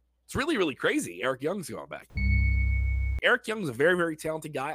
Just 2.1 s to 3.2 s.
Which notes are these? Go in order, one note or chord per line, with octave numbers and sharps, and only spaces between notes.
C2 G2 C#7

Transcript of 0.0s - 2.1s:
It's really, really crazy. Eric Young's going back.